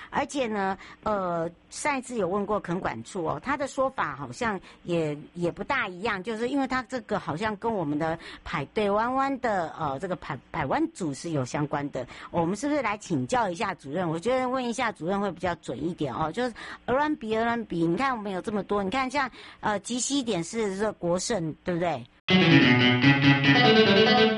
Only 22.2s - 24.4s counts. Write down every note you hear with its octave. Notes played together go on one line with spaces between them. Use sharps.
F#3
E3
C#3
B2
B2
C#3
C#3
C#3
B3
A3
A3
G3
A3
B3
A3